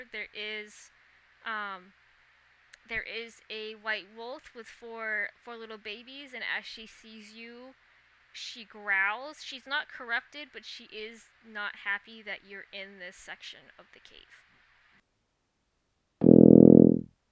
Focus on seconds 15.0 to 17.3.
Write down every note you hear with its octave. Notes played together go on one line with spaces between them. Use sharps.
E1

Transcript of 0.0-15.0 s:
There is um, there is a white wolf with four four little babies, and as she sees you, she growls. She's not corrupted, but she is not happy that you're in this section of the cave.